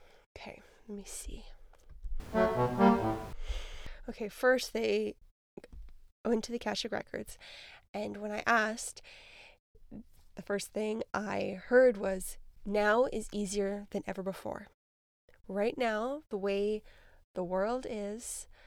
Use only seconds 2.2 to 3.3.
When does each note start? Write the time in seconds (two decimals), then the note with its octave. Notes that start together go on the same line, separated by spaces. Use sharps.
2.34 F#3 A3
2.56 B2
2.78 G3 A#3
3.00 A2